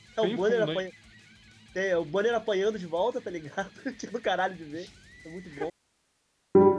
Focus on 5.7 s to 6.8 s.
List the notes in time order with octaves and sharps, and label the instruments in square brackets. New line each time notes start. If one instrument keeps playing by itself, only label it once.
[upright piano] G3